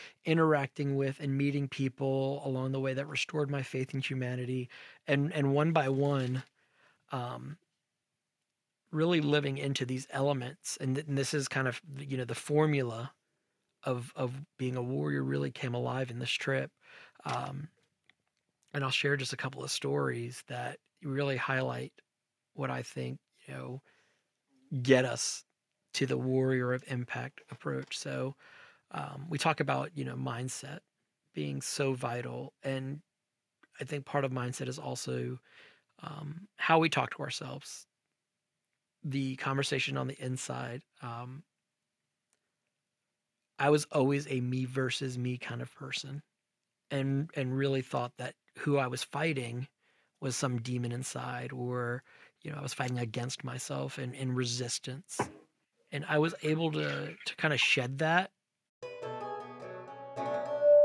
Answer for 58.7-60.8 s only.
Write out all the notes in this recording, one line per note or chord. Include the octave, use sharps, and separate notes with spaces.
B4
B2 A3 A4
G#4
B3
B2 F#3 A3
C#4
B2 F#3 A3 C#4
D4
C#4
D4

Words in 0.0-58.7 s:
interacting with and meeting people along the way that restored my faith in humanity, and and one by one, um, really living into these elements. And, th- and this is kind of you know the formula of of being a warrior really came alive in this trip. Um, and I'll share just a couple of stories that really highlight what I think you know get us to the warrior of impact approach. So um, we talk about you know mindset being so vital, and I think part of mindset is also um, how we talk to ourselves, the conversation on the inside. Um, I was always a me versus me kind of person, and and really thought that who I was fighting was some demon inside, or you know I was fighting against myself and in resistance and I was able to to kind of shed that